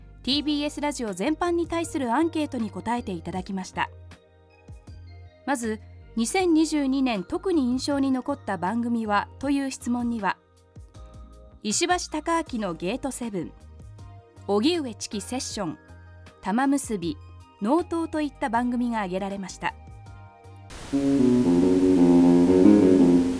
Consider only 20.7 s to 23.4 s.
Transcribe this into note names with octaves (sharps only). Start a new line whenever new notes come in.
C#3
B2
F2
F#2
F#2
F2
F2
F#2
G#2
F#2
F2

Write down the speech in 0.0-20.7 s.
TBS ラジオ全般に対するアンケートに答えていただきました。まず 2022年特に印象に残った番組はという質問には 石橋貴明のゲートセブン。荻上チキセッション。玉結び。納刀といった番組が挙げられました。